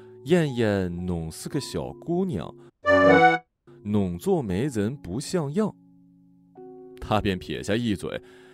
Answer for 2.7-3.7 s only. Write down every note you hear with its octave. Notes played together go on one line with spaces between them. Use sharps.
F#2 D5
E3
F#5